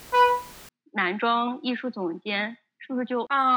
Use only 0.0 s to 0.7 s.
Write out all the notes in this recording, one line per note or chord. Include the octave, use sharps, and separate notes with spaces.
B4